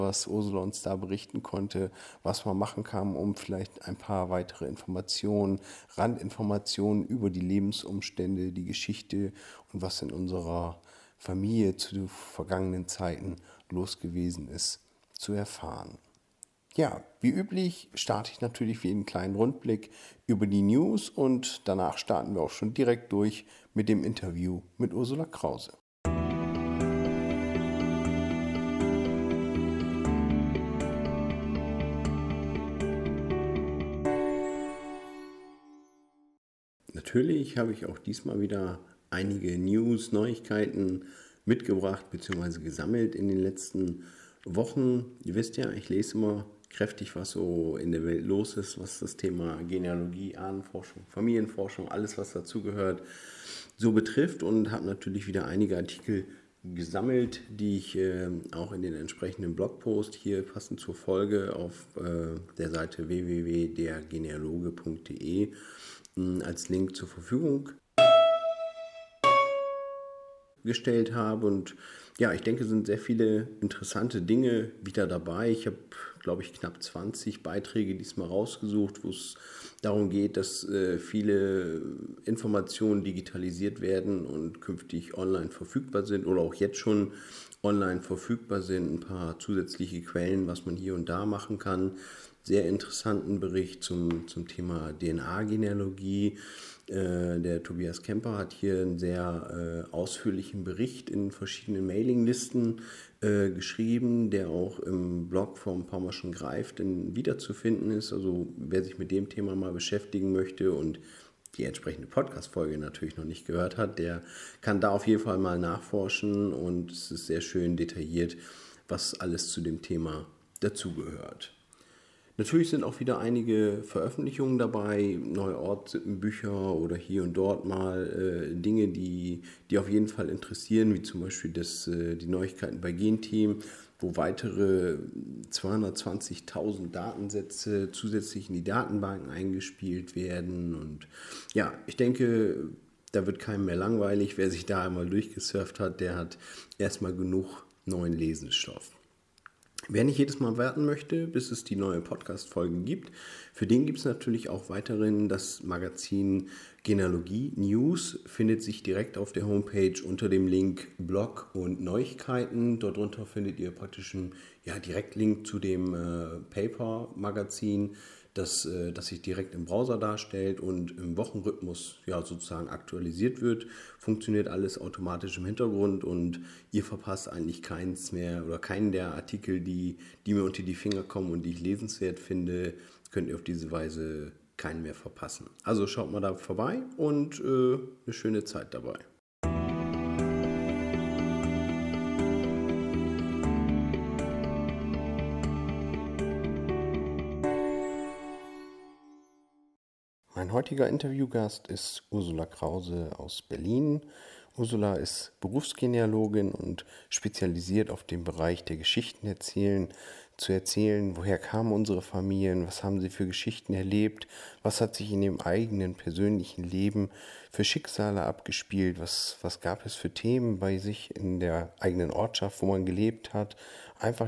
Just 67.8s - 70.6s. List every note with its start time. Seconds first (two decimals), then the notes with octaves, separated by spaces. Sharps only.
67.98 E5
69.24 C#5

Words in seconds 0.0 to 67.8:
was Ursula uns da berichten konnte, was man machen kann, um vielleicht ein paar weitere Informationen, Randinformationen über die Lebensumstände, die Geschichte und was in unserer Familie zu vergangenen Zeiten los gewesen ist, zu erfahren. Ja, wie üblich starte ich natürlich wie einen kleinen Rundblick über die News und danach starten wir auch schon direkt durch mit dem Interview mit Ursula Krause. Natürlich habe ich auch diesmal wieder einige News, Neuigkeiten mitgebracht bzw. gesammelt in den letzten Wochen. Ihr wisst ja, ich lese immer kräftig, was so in der Welt los ist, was das Thema Genealogie, Ahnenforschung, Familienforschung, alles, was dazugehört, so betrifft. Und habe natürlich wieder einige Artikel gesammelt, die ich äh, auch in den entsprechenden Blogpost hier passend zur Folge auf äh, der Seite www.dergenealoge.de als Link zur Verfügung